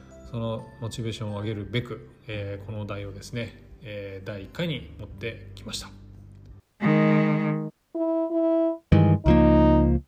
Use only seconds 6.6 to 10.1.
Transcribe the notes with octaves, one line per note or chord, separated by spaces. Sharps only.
D#3 G#3
E4
E4
G2 D#3 E3 G#3
C#2 F3 A#3 D#4